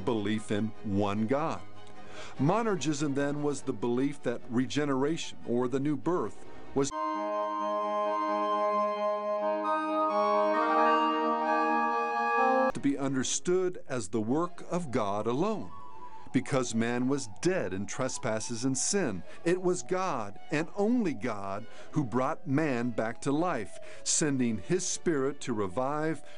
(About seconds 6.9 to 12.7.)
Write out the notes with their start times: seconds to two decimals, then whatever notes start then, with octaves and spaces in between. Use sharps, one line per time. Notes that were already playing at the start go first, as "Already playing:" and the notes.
6.91 D#4 C6
7.14 G#3
7.37 D#4
7.60 G#3
7.82 G#3
8.06 D#4
8.28 G#3
8.50 G#3
8.74 G#3
8.96 G#3
9.19 G#3
9.42 D#4
9.64 D#4 D#6
9.87 G#3
10.09 G#3 C#6
10.32 D#4
10.53 A#3 D#5
10.61 F5
10.69 G5
10.77 D#4 G#5
10.85 A#5
11.01 A#3
11.24 D#4
11.41 G5
11.46 A#3 G#5
11.69 A#3
11.91 A#3
12.15 A#3
12.37 C4